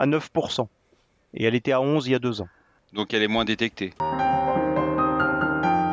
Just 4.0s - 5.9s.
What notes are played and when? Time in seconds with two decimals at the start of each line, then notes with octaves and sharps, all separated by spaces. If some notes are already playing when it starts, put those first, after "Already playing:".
Already playing: D#2 A#5
4.12 C4
4.19 G5
4.33 D#2
4.48 C5
4.55 D#3
4.76 D#2 C5
4.98 C4 D#6
5.20 D#2 F6
5.41 D#3 F6
5.63 F2 G5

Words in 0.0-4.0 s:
à 9%. Et elle était à 11 il y a deux ans. Donc elle est moins détectée.